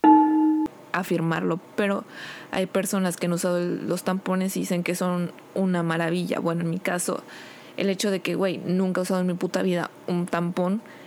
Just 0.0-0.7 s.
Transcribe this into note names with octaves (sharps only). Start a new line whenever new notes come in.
D#4